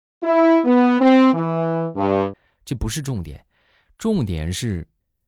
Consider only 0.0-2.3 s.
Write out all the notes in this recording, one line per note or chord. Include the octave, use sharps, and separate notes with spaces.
E4
B3
C4
E3
G2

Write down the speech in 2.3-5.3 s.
这不是重点，重点是